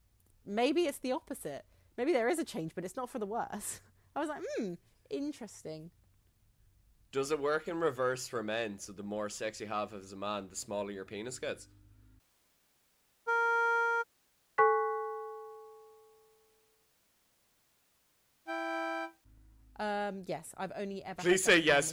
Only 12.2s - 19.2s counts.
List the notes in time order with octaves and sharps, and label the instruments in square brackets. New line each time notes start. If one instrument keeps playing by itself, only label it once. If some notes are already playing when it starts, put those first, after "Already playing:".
[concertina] A#4
[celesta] A4 G#5 C#6 F#6 B6
[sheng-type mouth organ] E4 G5